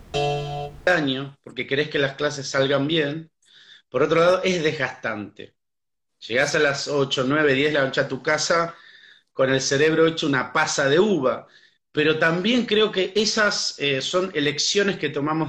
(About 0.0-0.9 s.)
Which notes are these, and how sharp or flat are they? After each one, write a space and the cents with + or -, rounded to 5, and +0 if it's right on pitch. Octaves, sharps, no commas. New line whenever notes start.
D3 -25 E4 +35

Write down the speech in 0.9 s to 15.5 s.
año, porque querés que las clases salgan bien. Por otro lado, es desgastante. Llegás a las 8, 9, 10 de la noche a tu casa con el cerebro hecho una pasa de uva. Pero también creo que esas eh, son elecciones que tomamos